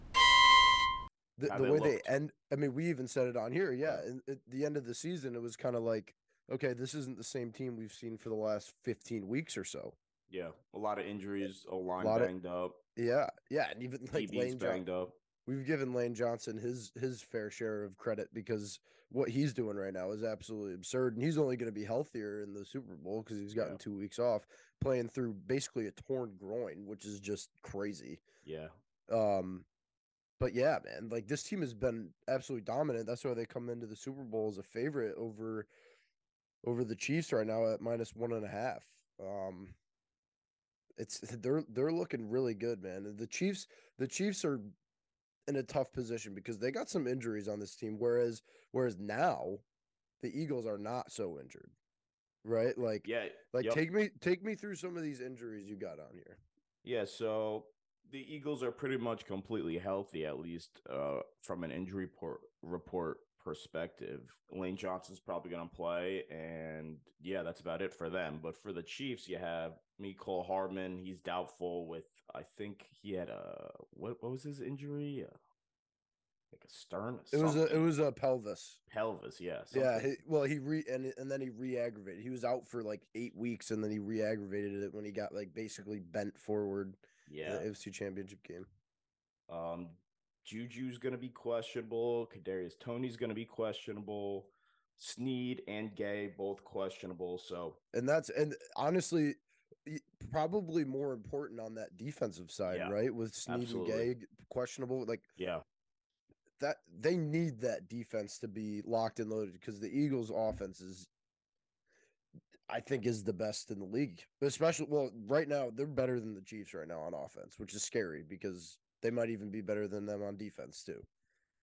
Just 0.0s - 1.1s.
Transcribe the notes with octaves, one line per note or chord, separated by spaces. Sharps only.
B5 C6